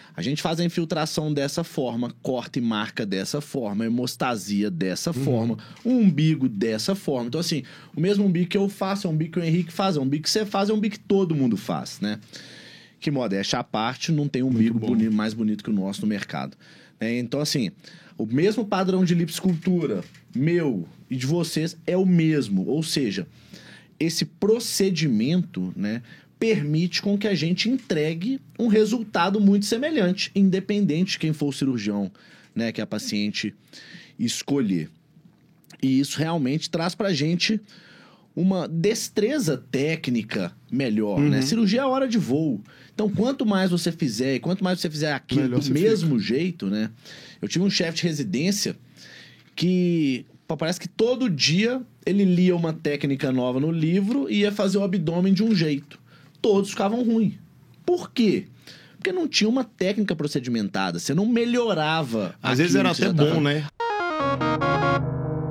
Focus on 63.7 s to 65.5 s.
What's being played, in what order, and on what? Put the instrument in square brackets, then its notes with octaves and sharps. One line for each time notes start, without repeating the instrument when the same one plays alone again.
[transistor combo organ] A#4
G#4
F4
D#4
[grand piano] F1 [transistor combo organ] C#4
[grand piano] D#3 [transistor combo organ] A#3 D#4
[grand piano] D#2 [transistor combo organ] C#4 F4
[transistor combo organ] G#4
[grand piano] F1 [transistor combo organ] C#4 F4
[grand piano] F1
D#3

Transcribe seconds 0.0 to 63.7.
A gente faz a infiltração dessa forma, corta e marca dessa forma, hemostasia dessa uhum. forma, um umbigo dessa forma. Então, assim, o mesmo umbigo que eu faço é um umbigo que o Henrique faz, é um umbigo que você faz, é um umbigo que todo mundo faz, né? Que modéstia à parte, não tem um umbigo bonito, mais bonito que o nosso no mercado. Né? Então, assim, o mesmo padrão de liposcultura, meu e de vocês, é o mesmo. Ou seja, esse procedimento, né, permite com que a gente entregue um resultado muito semelhante, independente de quem for o cirurgião, né, que a paciente escolher. E isso realmente traz para a gente uma destreza técnica melhor, né? uhum. né? Cirurgia é hora de voo. Então, quanto mais você fizer, quanto mais você fizer aquilo melhor do mesmo fica. jeito, né? Eu tive um chefe de residência que parece que todo dia ele lia uma técnica nova no livro e ia fazer o abdômen de um jeito. Todos ficavam ruins. Por quê? Porque não tinha uma técnica procedimentada. Você não melhorava. Às vezes era até bom, né?